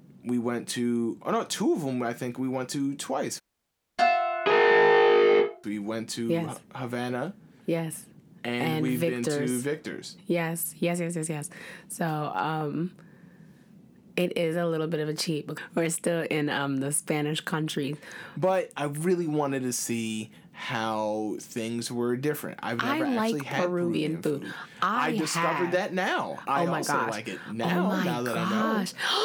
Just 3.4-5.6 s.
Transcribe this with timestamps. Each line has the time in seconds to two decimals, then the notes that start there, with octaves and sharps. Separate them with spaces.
3.99 F4 E5 F#5
4.47 G#4 A#4